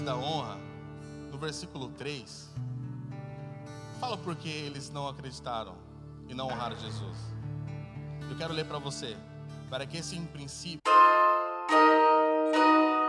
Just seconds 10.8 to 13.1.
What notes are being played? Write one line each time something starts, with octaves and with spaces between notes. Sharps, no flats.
F4 A4 C5 D#5
D#4 G4 A#4 D#5
D#4 F#4 B4 D#5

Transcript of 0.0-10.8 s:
da honra, no versículo 3, fala porque eles não acreditaram e não honraram Jesus. Eu quero ler para você, para que esse princípio,